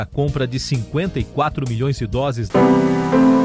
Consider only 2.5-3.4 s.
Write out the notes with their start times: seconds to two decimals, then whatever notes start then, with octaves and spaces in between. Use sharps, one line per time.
2.54 C3 E3 G3 B3
3.12 A3 C4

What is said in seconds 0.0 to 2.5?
a compra de 54 milhões de doses